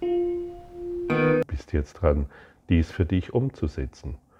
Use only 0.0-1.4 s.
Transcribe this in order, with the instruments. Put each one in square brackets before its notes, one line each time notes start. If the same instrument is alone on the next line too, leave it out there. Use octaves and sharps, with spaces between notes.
[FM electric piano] F4
[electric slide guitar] D#3 [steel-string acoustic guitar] B3